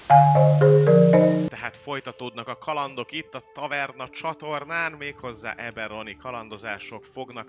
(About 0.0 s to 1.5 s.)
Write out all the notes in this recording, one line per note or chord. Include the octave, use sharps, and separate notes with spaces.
D3 F5 G#5
D3 C5 D#5
D3 G#4 C5
F3 A#4 D5
D#4 C5 D#5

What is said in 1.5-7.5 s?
tehát folytatódnak a kalandok itt a Taverna csatornán, méghozzá Eberoni kalandozások fognak